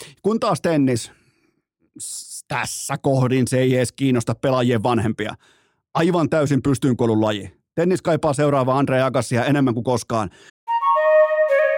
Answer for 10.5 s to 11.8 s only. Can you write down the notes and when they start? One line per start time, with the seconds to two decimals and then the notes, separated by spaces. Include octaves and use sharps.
10.68 A#5
10.81 C#6
10.95 D#5
11.49 C#5
11.59 D#5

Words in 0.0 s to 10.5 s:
Kun taas tennis, tässä kohdin se ei edes kiinnosta pelaajien vanhempia. Aivan täysin pystyynkolun laji. Tennis kaipaa seuraavaa Andre Agassia enemmän kuin koskaan.